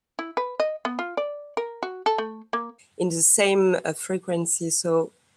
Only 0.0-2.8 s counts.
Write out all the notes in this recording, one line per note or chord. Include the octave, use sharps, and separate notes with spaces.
E4
B4
D#5
B3
F4
D5
A#4
F#4
A4
A3
A#3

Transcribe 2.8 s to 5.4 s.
in the same uh, frequency. So,